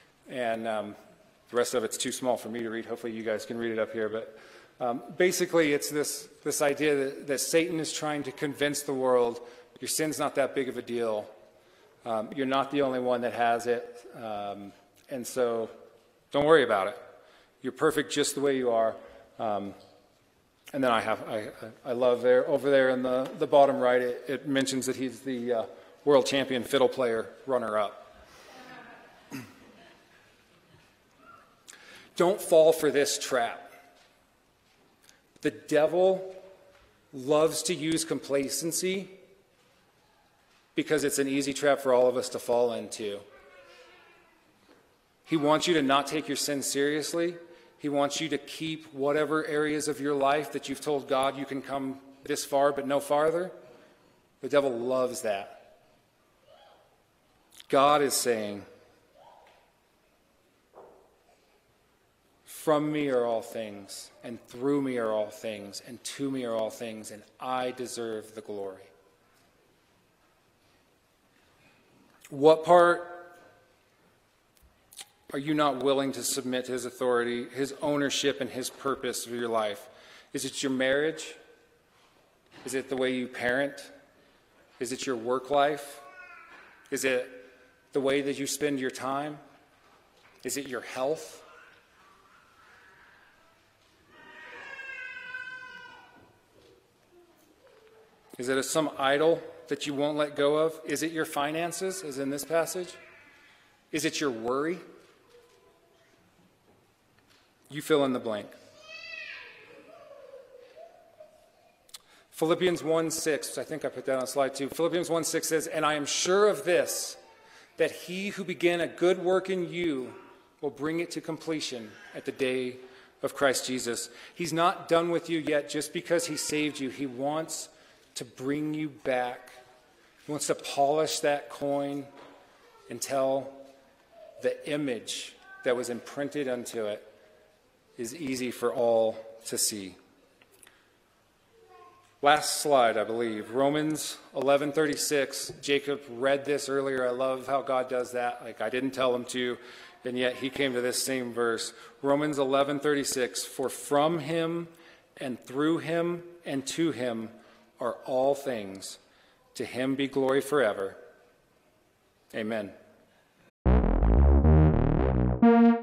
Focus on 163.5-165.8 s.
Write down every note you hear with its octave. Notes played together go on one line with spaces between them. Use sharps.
B1
E1
A1
C#2
D#2
D#1
C2
B1
A#3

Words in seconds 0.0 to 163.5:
And um, the rest of it's too small for me to read. Hopefully, you guys can read it up here. But um, basically, it's this, this idea that, that Satan is trying to convince the world your sin's not that big of a deal. Um, you're not the only one that has it. Um, and so don't worry about it. You're perfect just the way you are. Um, and then I have, I, I love there, over there in the, the bottom right, it, it mentions that he's the uh, world champion fiddle player runner up. Don't fall for this trap. The devil loves to use complacency because it's an easy trap for all of us to fall into. He wants you to not take your sin seriously. He wants you to keep whatever areas of your life that you've told God you can come this far but no farther. The devil loves that. God is saying, From me are all things, and through me are all things, and to me are all things, and I deserve the glory. What part are you not willing to submit to his authority, his ownership, and his purpose for your life? Is it your marriage? Is it the way you parent? Is it your work life? Is it the way that you spend your time? Is it your health? Is it some idol that you won't let go of? Is it your finances, as in this passage? Is it your worry? You fill in the blank. Philippians 1 6, I think I put that on slide two. Philippians 1 6 says, And I am sure of this, that he who began a good work in you will bring it to completion at the day of Christ Jesus. He's not done with you yet just because he saved you. He wants to bring you back. He wants to polish that coin until the image that was imprinted unto it is easy for all to see. Last slide, I believe. Romans 11:36. Jacob read this earlier. I love how God does that. Like I didn't tell him to, and yet he came to this same verse. Romans 11:36. For from him and through him and to him are all things. To him be glory forever. Amen.